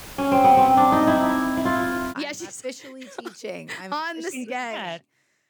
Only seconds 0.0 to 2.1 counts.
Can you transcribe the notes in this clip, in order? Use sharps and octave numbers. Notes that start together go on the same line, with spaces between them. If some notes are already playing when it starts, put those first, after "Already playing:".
C#4
C4
B3
C4
D4
D#4
E4
E4
F4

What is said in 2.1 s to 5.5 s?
Yeah, I'm she's officially teaching. I'm on the schedule.